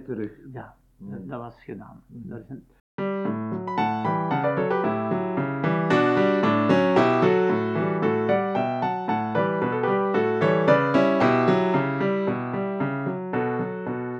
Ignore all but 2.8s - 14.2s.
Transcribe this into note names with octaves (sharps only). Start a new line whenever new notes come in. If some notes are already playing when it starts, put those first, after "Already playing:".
G3
A2
F#3
B5
A2 F#5 A5
E3 G3 G5 B5
C#3 F#5 A5
B4 D5
F#3 A4 C#5
G4 B4
A2 E4 G4
F#3
C#3
E3 G3
B2 D4 F#4
G3
A2 D4
F#3 C#4
B2 E4 G4
F#3 F#4 A4
A2
E3 G3
A2 F#4 A4
G3 D5 F#5
B2 E5 G5
F#3 F#5 A5
A2 F#5 A5
E3 G3 B4 D5
B2 B4
A4
G3 G4 B4
A2 F#4 A4
E3 G3 A4 C#5
C#3 B4 D5
G3 C#4 E4
B2 E4 G4
F#3
C#3
G3
B2
G3
C#3
F#3
B2 F#4 A4
F#3
B2